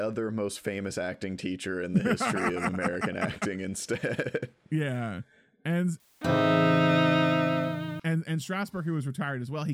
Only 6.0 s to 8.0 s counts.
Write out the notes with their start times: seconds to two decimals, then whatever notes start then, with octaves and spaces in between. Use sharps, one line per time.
6.24 A2 C#3 E3 C4 D#4 E5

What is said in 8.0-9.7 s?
and and Strasberg, who was retired as well, he